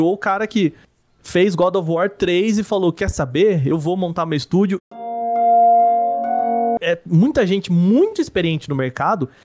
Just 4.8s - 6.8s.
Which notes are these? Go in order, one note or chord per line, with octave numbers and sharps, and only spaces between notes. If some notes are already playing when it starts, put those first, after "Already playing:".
A#3 F5
A#2
F5
F3
C#4 F5
A#2
F#5
A#2